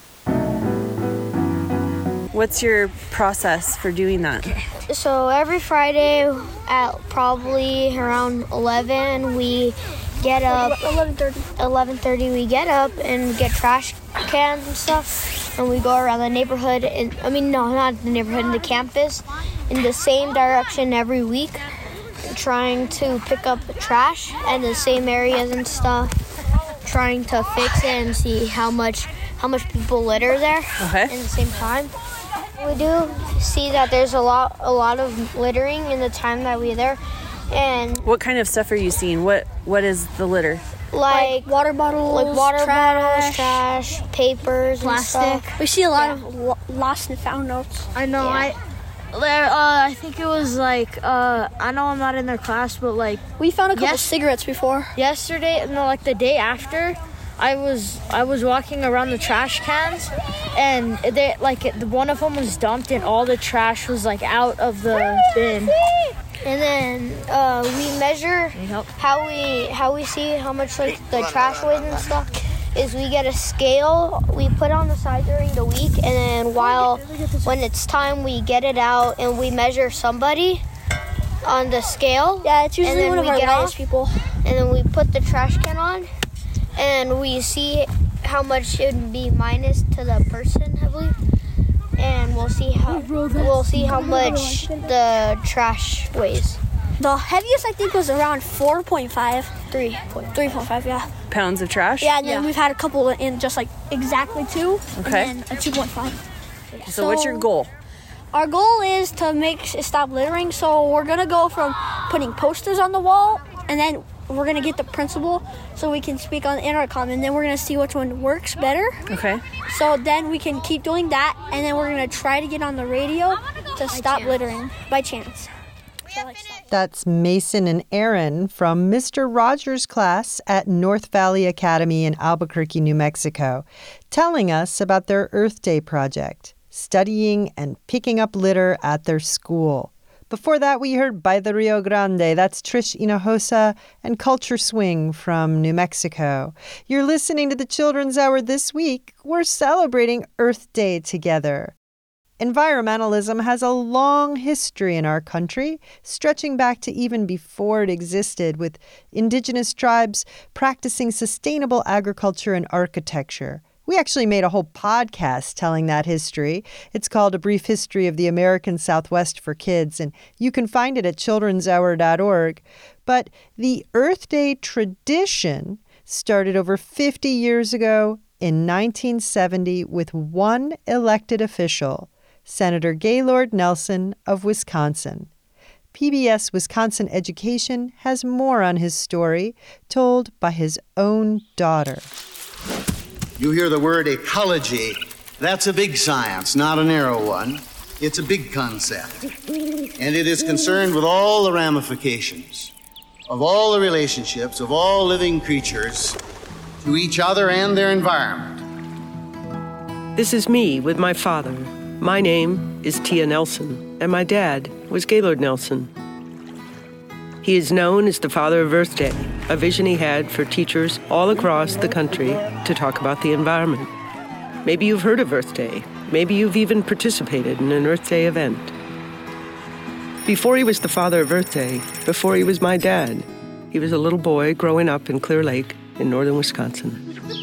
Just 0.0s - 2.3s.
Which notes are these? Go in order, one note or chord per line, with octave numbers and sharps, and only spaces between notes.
C2 B2 F#3 A3 D#4
A2 G3 B3
A2 G3 B3
F#2 E3 B3
F#2 E3 B3
F#3 B3